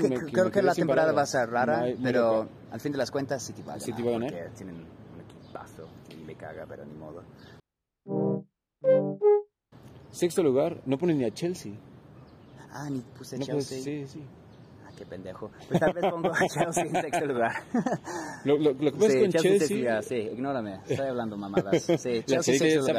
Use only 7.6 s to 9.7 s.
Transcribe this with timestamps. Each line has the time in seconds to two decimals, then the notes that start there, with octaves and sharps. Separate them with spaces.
8.07 C3 D#3 G3
8.84 D3 G3 C5
9.23 G#4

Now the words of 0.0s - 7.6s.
que, Me- creo me que la temporada va a ser rara, Muy- muy pero al fin de las cuentas City va a ganar. City va a ganar. Tienen un equipazo y le caga, pero ni modo.